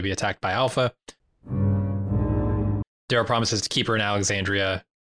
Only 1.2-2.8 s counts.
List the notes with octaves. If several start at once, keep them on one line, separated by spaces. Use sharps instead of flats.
A#1 G2 C#3
A#1 D#2 G#2 D3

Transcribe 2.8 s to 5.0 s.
Daryl promises to keep her in Alexandria,